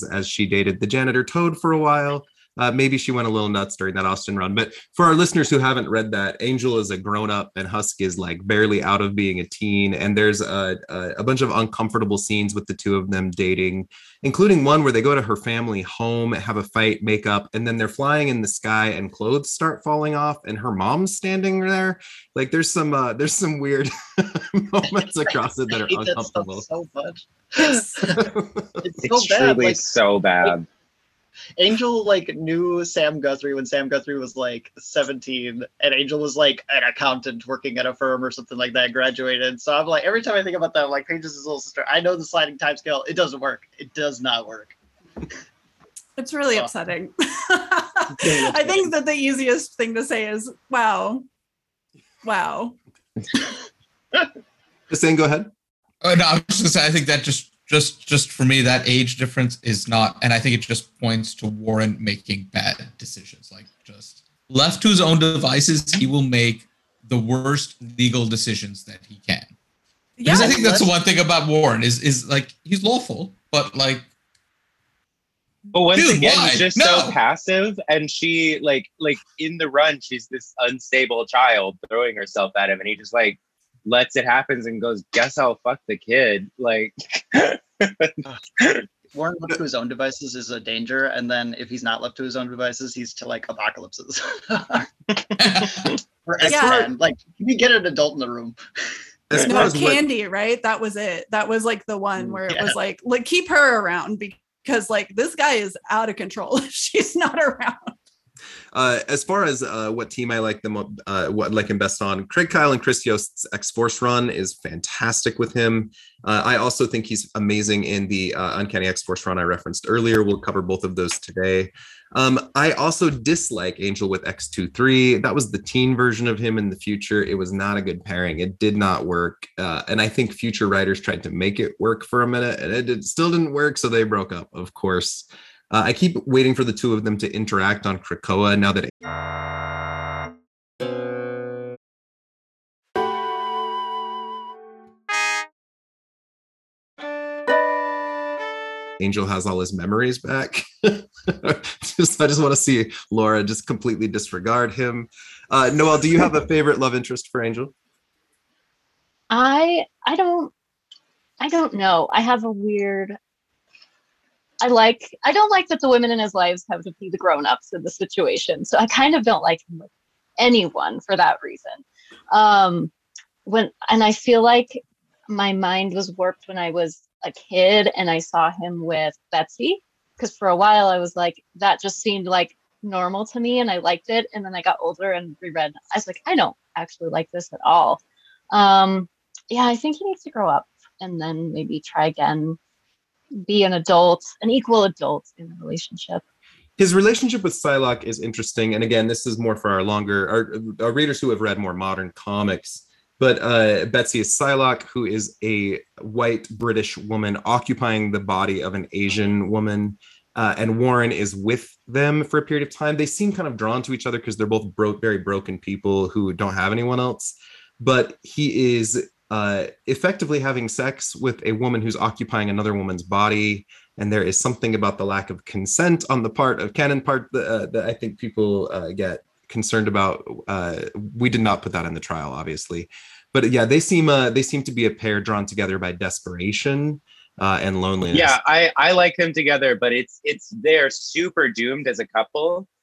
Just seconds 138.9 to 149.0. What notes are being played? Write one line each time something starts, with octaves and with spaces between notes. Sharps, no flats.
E2 D3 F5 A#6
B2 C4 C#4 F5
A3 F#4 G4 B5
D#4 G#4
D4
D4 B4 D5 D#5 B5 A#6
A4